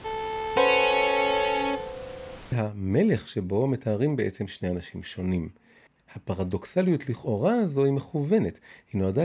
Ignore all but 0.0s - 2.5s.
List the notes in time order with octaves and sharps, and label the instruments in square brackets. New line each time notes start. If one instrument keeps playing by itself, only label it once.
[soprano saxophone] A4
[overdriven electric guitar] C#4 [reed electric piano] B4 C5 F#5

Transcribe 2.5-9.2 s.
המלך שבו מתארים בעצם שני אנשים שונים. הפרדוקסליות לכאורה הזו היא מכוונת, היא נועדה